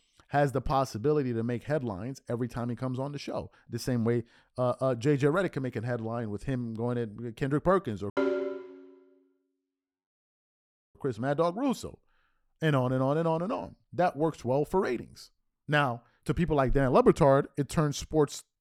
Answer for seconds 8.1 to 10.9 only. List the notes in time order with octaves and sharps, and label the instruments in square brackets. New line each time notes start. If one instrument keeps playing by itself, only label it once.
[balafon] C#4 F#4 G4 D5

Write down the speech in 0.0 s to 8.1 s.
has the possibility to make headlines every time he comes on the show. The same way uh, uh, JJ Redick can make a headline with him going at Kendrick Perkins or